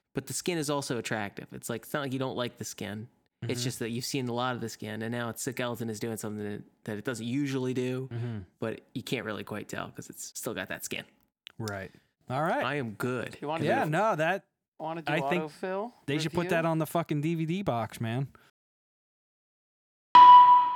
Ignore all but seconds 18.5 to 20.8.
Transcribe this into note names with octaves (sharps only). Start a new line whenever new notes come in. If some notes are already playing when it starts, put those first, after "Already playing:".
B5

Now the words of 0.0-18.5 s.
but the skin is also attractive. It's like it's not like you don't like the skin. It's just that you've seen a lot of the skin, and now it's the skeleton is doing something that, that it doesn't usually do, but you can't really quite tell because it's still got that skin. Right. All right. I am good. You want to yeah. do, No, that want to do I think autofill? they should put that on the fucking DVD box, man.